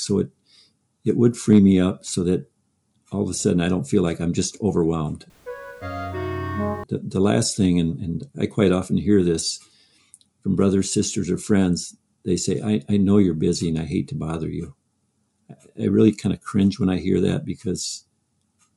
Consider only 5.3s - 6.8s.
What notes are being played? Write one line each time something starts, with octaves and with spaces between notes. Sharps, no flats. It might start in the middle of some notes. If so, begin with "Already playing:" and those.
B4 C#5
F#2 C#5 D#5 F5
C3 D#4 F#4
G#3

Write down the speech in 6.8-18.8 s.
The, the last thing, and, and, I quite often hear this from brothers, sisters, or friends, they say, I, I know you're busy and I hate to bother you. I, really kind of cringe when I hear that because